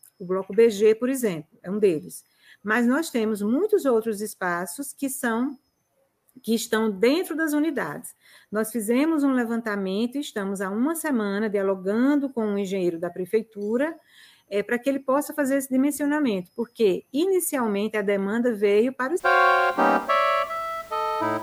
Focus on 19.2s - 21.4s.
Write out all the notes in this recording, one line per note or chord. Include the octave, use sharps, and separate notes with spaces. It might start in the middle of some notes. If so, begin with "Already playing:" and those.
F#4 C5 C#5 F5 G5
G3 A#3 B3 C#4 D#4 G4
C#5 D5 E5
E5
A4 D#5
A2 D#4 E4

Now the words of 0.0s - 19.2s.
O bloco BG, por exemplo, é um deles. Mas nós temos muitos outros espaços que são que estão dentro das unidades. Nós fizemos um levantamento, estamos há uma semana dialogando com o um engenheiro da prefeitura, é, para que ele possa fazer esse dimensionamento, porque inicialmente a demanda veio para os